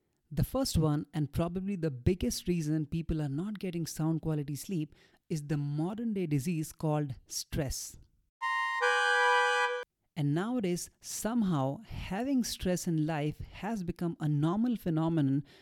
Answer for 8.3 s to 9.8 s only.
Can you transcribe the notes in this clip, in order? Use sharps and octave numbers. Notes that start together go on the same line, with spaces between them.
A#5 C6
B4 G#5 B5 D6 G6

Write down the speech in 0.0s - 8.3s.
The first one and probably the biggest reason people are not getting sound quality sleep is the modern day disease called stress.